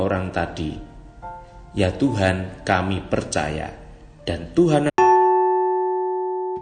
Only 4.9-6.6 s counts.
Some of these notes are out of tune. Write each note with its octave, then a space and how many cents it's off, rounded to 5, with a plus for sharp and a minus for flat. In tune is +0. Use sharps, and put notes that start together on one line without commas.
F#4 +0 A5 +0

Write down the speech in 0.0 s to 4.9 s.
orang tadi, "Ya Tuhan, kami percaya." Dan Tuhan